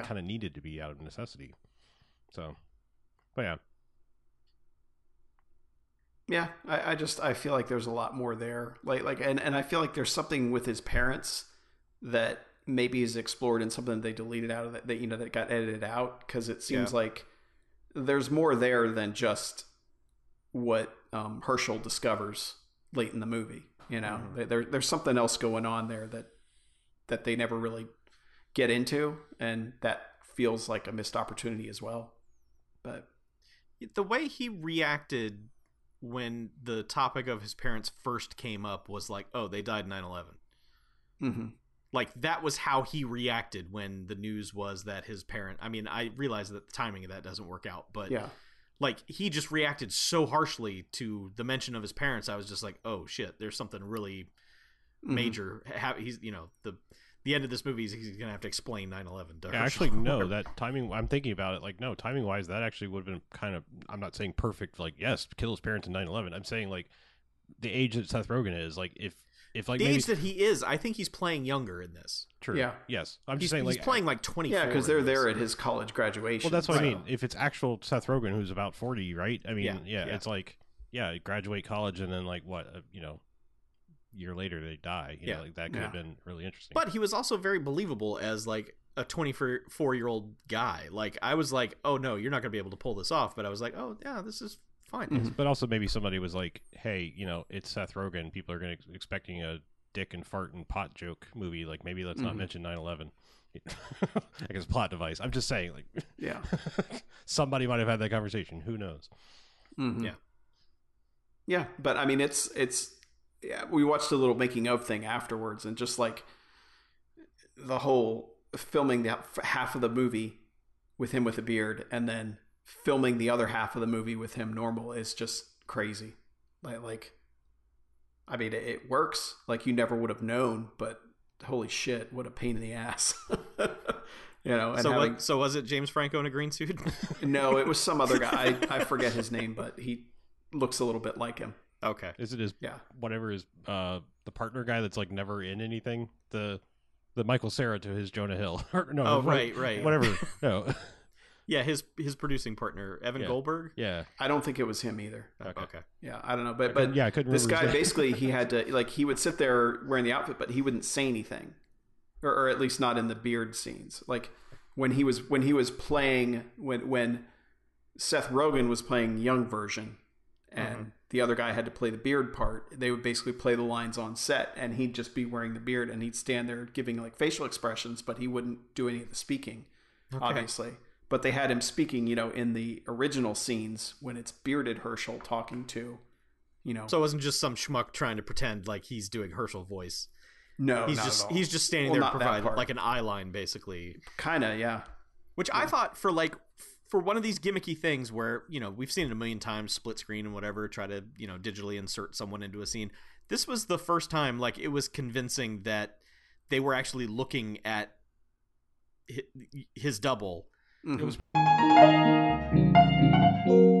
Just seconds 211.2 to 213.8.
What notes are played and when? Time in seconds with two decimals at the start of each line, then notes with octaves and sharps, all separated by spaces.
211.34 D#3 G#5
211.46 G#5
211.58 A#3 D#4 A#5
211.70 G#5
211.77 F5
211.81 D#3 D#5
212.05 A#3 D#4
212.29 C#2
212.52 C3 D#3 F#3 C#4
212.75 C#2 F5
212.98 C3 D#3 F#3 C#4
213.13 F#5
213.22 G#2 F5
213.46 F#3 C4 F#4 A#4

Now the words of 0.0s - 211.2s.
kind of needed to be out of necessity so but yeah Yeah, I, I just I feel like there's a lot more there. Like like and, and I feel like there's something with his parents that maybe is explored in something they deleted out of that, that you know that got edited out because it seems Yeah. like there's more there than just what um, Herschel discovers late in the movie. You know, There- there, there's something else going on there that that they never really get into, and that feels like a missed opportunity as well. But the way he reacted when the topic of his parents first came up was like, "Oh, they died 9/11." mhm. Like that was how he reacted when the news was that his parent. I mean, I realize that the timing of that doesn't work out, but yeah, like he just reacted so harshly to the mention of his parents. I was just like, "Oh shit, there's something really Mm-hmm. major." Ha- He's, you know, the the end of this movie is he's gonna have to explain 9/11. To Yeah, actually, no. That timing, I'm thinking about it. Like, no, timing wise, that actually would have been kind of. I'm not saying perfect. Like, yes, kill his parents in 9/11. I'm saying like the age that Seth Rogen is. Like if if like the maybe age that he is, I think he's playing younger in this. true. Yeah. Yes, I'm He's, just saying he's like playing like twenty. Yeah, because they're there at his college graduation. Well, that's what I mean. If it's actual Seth Rogen, who's about forty, right? I mean, Yeah, yeah, yeah. it's like yeah, graduate college and then like what, uh, you know, year later they die. You Yeah. know, like that could have been really interesting. But he was also very believable as like a 24 year old guy. Like I was like, oh no, you're not going to be able to pull this off. But I was like, oh yeah, this is fine. But also maybe somebody was like, "Hey, you know, it's Seth Rogen. People are going to expecting a dick and fart and pot joke movie. Like maybe let's not mention 9/11." I guess plot device. I'm just saying, like yeah. somebody might have had that conversation. Who knows? Mhm. Yeah. Yeah, but I mean, it's it's. Yeah, we watched a little making of thing afterwards, and just like the whole filming the half of the movie with him with a beard, and then filming the other half of the movie with him normal is just crazy. Like, like, I mean, it, it works. Like you never would have known, but holy shit, what a pain in the ass. you know, and So having, what, so was it James Franco in a green suit? no, it was some other guy. I, I forget his name, but he looks a little bit like him. Okay. Is it his Yeah. whatever is uh the partner guy that's like never in anything? The the Michael Cera to his Jonah Hill. or, no, Oh, what- right, right. Whatever. no. Yeah, his his producing partner Evan Yeah. Goldberg. Yeah. I don't think it was him either. Okay. okay. Yeah, I don't know, but couldn't- but yeah, I couldn't this guy basically he had to like he would sit there wearing the outfit, but he wouldn't say anything, or, or at least not in the beard scenes. Like when he was when he was playing when when Seth Rogen was playing young version, and the other guy had to play the beard part. They would basically play the lines on set, and he'd just be wearing the beard, and he'd stand there giving like facial expressions, but he wouldn't do any of the speaking, obviously. But they had him speaking, you know, in the original scenes when it's bearded Herschel talking to, you know, So it wasn't just some schmuck trying to pretend like he's doing Herschel voice. no, He's just he's just standing Well, there to not that provide like an eye line basically. kind of, yeah, Which I thought for like for one of these gimmicky things where you know we've seen it a million times, split screen and whatever, try to you know digitally insert someone into a scene. This was the first time like it was convincing that they were actually looking at his double It was mm-hmm.